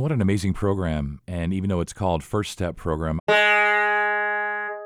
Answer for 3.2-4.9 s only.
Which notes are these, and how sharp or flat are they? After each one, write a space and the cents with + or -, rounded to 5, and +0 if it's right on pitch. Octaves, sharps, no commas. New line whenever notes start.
G#3 +5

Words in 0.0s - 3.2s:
what an amazing program. And even though it's called First Step Program,